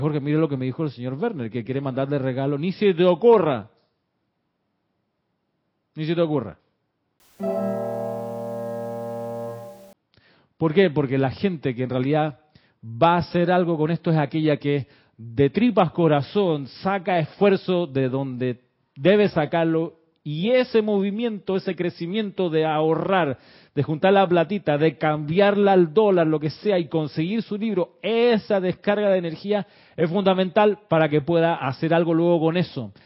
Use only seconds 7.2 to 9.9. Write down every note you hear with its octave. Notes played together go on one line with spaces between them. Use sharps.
A#2 G3 E5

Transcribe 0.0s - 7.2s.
Jorge, mire lo que me dijo el señor Werner, que quiere mandarle regalo. Ni se te ocurra. Ni se te ocurra.